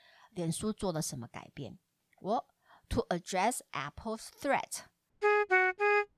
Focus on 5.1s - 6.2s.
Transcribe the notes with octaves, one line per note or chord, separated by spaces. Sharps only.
G#4
F#4
G#4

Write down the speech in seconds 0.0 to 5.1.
脸书做了什么改变？我 To address Apple's threat,